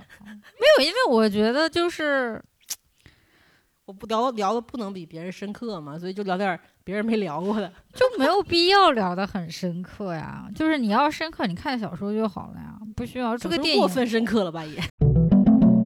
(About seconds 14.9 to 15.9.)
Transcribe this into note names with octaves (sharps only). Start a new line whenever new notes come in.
B1 B2 D3
E3
G3 B3
A3 C4
B2 F#3 A3